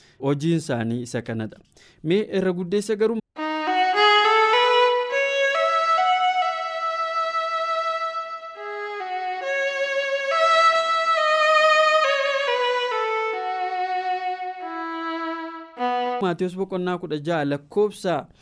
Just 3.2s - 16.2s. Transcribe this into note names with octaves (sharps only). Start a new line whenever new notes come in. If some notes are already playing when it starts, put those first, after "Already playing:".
D#4
F#4
G#4
A4
B4
C#5
E5
F#5
E5
G#4
F#4
C#5
E5
E5
D#5
C#5
B4
A4
F#4
E4
B3